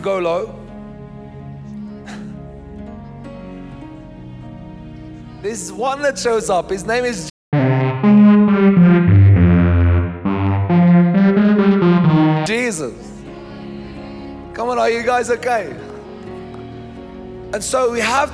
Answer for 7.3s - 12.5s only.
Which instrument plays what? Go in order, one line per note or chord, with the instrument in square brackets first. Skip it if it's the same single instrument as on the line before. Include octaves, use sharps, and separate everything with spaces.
[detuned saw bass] D3
C3
G#3
G3
F3
G2
F2
G2
F3
G3
G#3
G3
F3
D#3